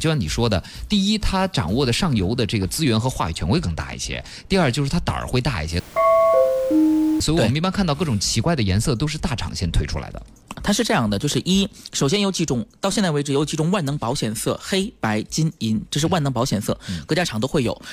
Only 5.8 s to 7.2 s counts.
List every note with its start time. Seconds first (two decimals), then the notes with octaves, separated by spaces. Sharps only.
5.96 E5 C#6 C7
6.34 C5
6.70 D#4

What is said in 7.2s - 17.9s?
所以我们一般看到各种奇怪的颜色，都是大厂先推出来的。它是这样的，就是一，首先有几种，到现在为止有几种万能保险色，黑白金银，这是万能保险色，各家厂都会有。